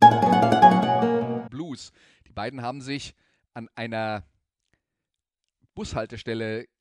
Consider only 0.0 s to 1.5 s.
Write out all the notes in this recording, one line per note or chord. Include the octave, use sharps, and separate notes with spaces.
A#2 G#5
F#5
F#3 B3 G#5
F#5
A#2 F5
F#5
F#3 B3 G#5
F#5
B2 F#5
A#3
B2